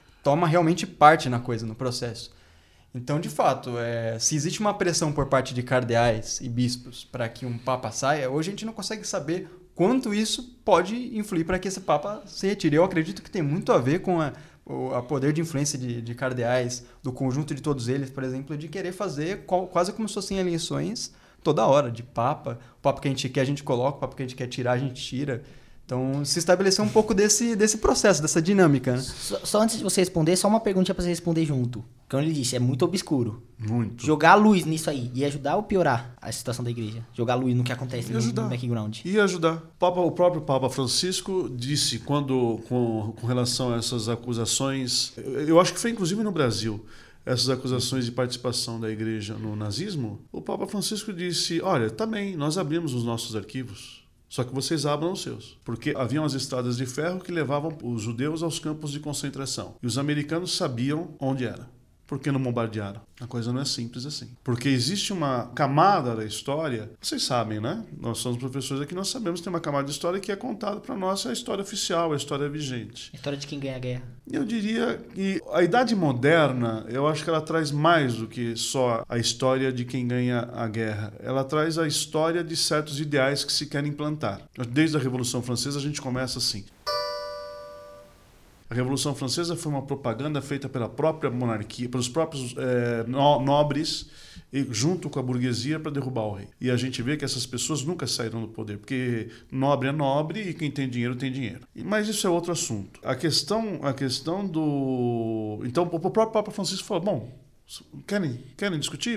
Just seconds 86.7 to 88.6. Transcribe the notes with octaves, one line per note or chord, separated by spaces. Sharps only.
B4 D5